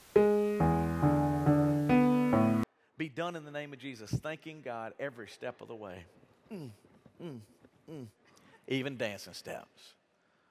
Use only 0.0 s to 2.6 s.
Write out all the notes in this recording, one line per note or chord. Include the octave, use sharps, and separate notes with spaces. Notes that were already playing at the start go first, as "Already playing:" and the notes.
G#3
E2
D3
D3
B3
A2